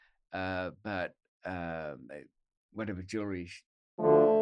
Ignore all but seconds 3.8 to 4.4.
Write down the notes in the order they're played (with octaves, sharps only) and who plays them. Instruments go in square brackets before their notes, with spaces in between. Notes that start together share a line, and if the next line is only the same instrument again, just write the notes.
[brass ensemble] D2 D3 F3 A3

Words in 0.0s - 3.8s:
uh, but um, they, whatever jewelry she,